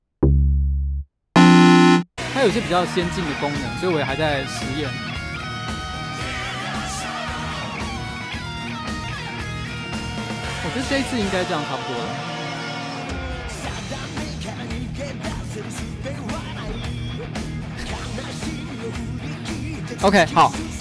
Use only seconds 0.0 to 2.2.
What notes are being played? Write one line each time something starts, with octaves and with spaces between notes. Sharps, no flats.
C#2
F3 C4 D4 F4